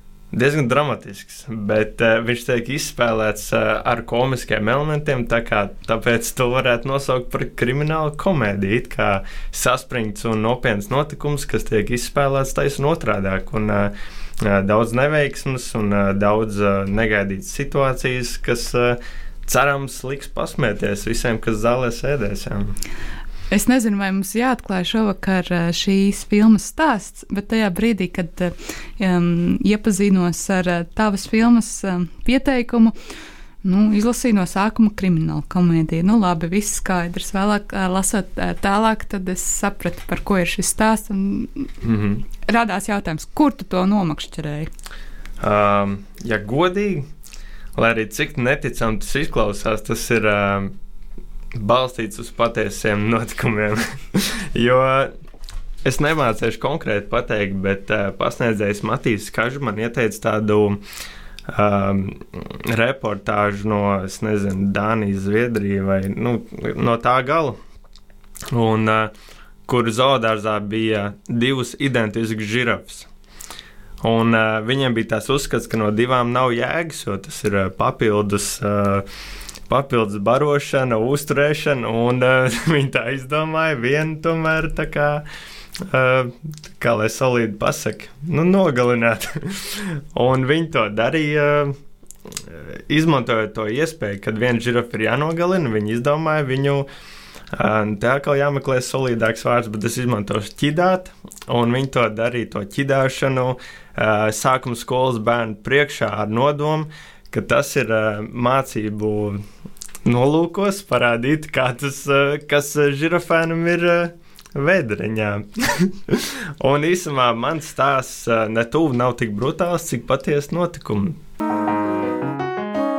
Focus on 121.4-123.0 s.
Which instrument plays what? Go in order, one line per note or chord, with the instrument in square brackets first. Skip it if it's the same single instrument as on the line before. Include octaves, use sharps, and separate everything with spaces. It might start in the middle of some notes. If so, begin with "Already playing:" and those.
Already playing: [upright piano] A3 [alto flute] D#4
[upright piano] G#2
G#2
F#3
B3
C#3
F#4
G#3
[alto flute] C#4 [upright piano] D#4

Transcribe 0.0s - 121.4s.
diezgan dramatisks, bet uh, viņš tiek izspēlēts uh, ar komiskiem elementiem. Tā kā, tāpēc to varētu nosaukt par kriminālu komēdiju. It kā saspringts un nopietns notikums, kas tiek izspēlēts taisnīgi otrādāk. Un, uh, Daudz neveiksmes un uh, daudz uh, negaidītas situācijas, kas uh, cerams liks pasmieties visiem, kas zālē sēdēs. Jā. Es nezinu, vai mums jāatklāj šovakar eh, šīs filmas stāsts, bet tajā brīdī, kad um, iepazinos ar uh, tavas filmas um, pieteikumu, nu, izlasīju no sākuma kriminālu komēdiju. Nu, labi, viss skaidrs. Vēlāk, lasot tālāk, tad es sapratu, par ko ir šis stāsts. Un, mm -hmm. Radās jautājums, kur tu to nomakšķerēji? Um, ja godīgi, lai arī cik neticami tas izklausās, tas ir. Uh, balstīts uz patiesiem notikumiem. jo es nemācīšu konkrēti pateikt, bet uh, pasniedzējs Matīs Kažs man ieteica tādu um, reportāžu no, nezinu, Dānijas, Zviedrijas vai nu, no tā gala. Un, uh, kur zoodārzā bija divas identiskas žirafas. Un, uh, viņiem bija tas uzskats, ka no divām nav jēgas, jo tas ir uh, papildus uh, papildus barošana, uzturēšana, un uh, viņi tā izdomāja vienu tomēr tā kā. Uh, kā lai solīdi pasakā, nu, nogalināt. un viņi to darīja, uh, izmantojot to iespēju, kad viena žirafa ir jānogalina. Viņi izdomāja viņu uh, Tā kā jāmeklē solidāks vārds, bet es izmantošu ķidāt, un viņi to darīja, to ķidāšanu, sākuma skolas bērnu priekšā ar nodomu, ka tas ir uh, mācību nolūkos parādīt, tas, uh, kas žirafēnam ir. Vēdriņā. un īsumā mans stāsts ne tuvu nav tik brutāls, cik patiesi notikumi.